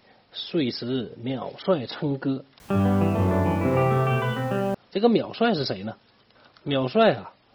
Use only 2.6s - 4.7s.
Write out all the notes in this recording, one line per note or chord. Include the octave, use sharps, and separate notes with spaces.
G2 G3
B3
E3
F#2 A3
D4
E3
C3 E4
G4
A3
B2 G4
B4
C4
G3